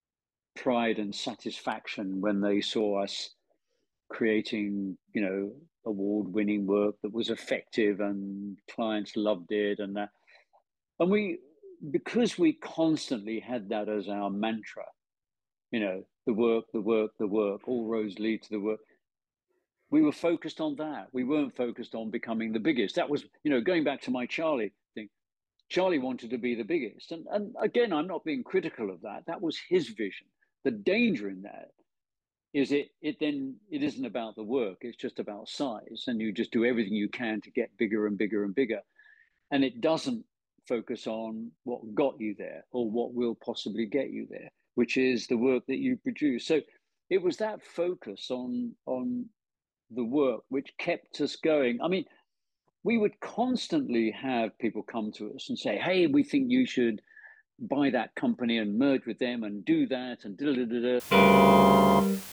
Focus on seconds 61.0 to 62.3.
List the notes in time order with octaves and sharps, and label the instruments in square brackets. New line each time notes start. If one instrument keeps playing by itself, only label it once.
[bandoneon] D2 C#3 C6 [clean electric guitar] G3 A#4 B4